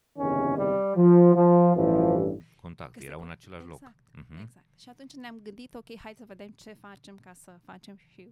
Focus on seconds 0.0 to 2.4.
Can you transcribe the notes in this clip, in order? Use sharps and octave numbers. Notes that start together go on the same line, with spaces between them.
F#1 E2 C3 D#3 C#4
G3
F3
F3
A1 G2 E3 F3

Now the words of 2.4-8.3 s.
contact, erau în același exact, loc. Uh-huh. Exact. Și atunci ne-am gândit, ok, hai să vedem ce facem ca să facem și